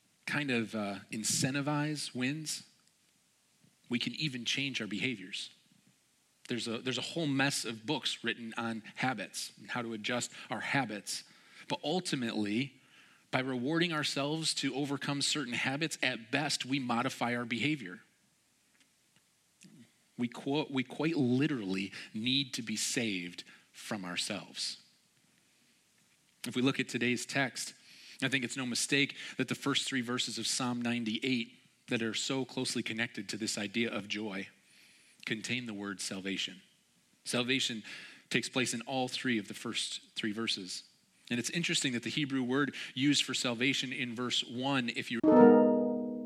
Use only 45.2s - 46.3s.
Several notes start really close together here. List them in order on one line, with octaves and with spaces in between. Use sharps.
D#4 A4 B3 A#4 G#3